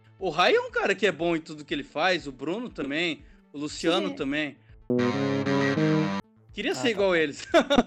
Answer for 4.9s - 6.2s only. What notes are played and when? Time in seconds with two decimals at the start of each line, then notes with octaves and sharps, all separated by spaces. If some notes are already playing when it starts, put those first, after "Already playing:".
Already playing: B2
4.99 G#2
5.14 C#3
5.45 G2 C#3
5.60 G#2
5.76 G#2 D#3
5.91 G2